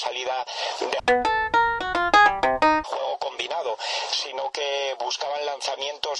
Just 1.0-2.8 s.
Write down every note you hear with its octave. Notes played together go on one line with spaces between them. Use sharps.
B3
A4
A#4
F#4
F4
G#4
G3
C3
D#4